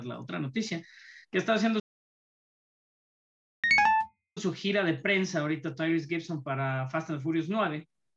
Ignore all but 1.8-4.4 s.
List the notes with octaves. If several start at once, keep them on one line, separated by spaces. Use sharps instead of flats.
A#6
C#7
G#5
A5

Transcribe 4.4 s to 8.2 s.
su gira de prensa ahorita Tyrese Gibson para Fast and Furious 9.